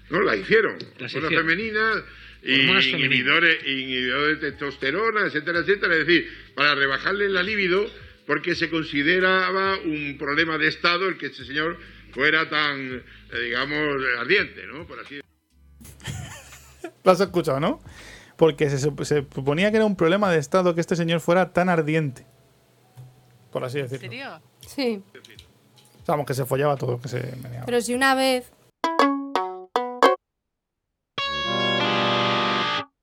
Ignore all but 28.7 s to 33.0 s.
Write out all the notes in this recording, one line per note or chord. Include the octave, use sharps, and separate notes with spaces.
E4
C#4 C#5
F#3
B3
F#4 C5 C#5
D2 C#5
B2 G3 F4
D4 G#4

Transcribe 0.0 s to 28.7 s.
No, la hicieron. Las Hormonas hicieron. femeninas y inhibidores, inhibidores de testosterona, etcétera, etcétera. Es decir, para rebajarle la libido, porque se consideraba un problema de Estado el que este señor fuera tan, eh, digamos, ardiente, ¿no? Por así Lo has escuchado, ¿no? Porque se, se suponía que era un problema de Estado que este señor fuera tan ardiente. Por así ¿En decirlo. serio? Sí. Vamos, que se follaba todo, que se meneaba. Pero si una vez,